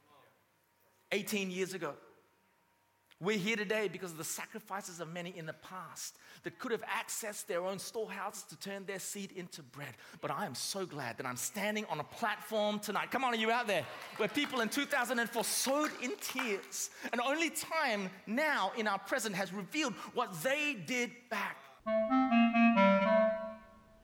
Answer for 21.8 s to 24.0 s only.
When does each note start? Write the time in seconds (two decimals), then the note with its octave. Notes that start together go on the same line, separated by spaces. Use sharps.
21.87 A3
22.09 C4
22.31 A#3
22.53 A#3
22.76 G3
23.00 G3
23.05 A3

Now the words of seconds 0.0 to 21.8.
18 years ago. We're here today because of the sacrifices of many in the past that could have accessed their own storehouses to turn their seed into bread. But I am so glad that I'm standing on a platform tonight. Come on, are you out there? Where people in 2004 sowed in tears. And only time now in our present has revealed what they did back